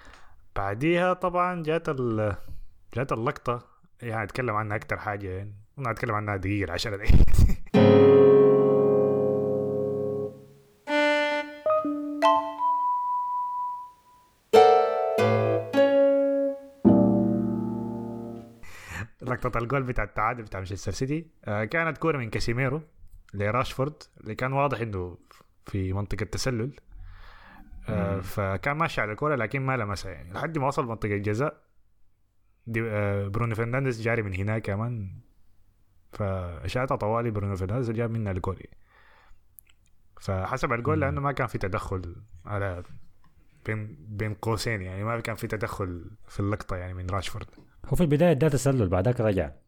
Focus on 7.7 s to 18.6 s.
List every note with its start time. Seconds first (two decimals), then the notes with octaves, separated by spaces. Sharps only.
7.74 G#2 C#3 F#3 G#3 A3 C4
10.89 D4
11.66 D#5 D#6
11.85 D4
12.22 E5 A5 C6
12.58 B5
14.53 A4 A#4 C5 D5 E5 F#5
15.18 A2 G4 B4 F5
15.73 C#4 C#5
16.85 C2 A#2 D5